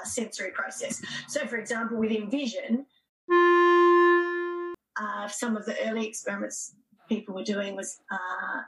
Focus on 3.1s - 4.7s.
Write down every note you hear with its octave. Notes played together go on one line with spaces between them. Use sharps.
F4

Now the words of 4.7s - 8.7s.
uh, some of the early experiments people were doing was uh,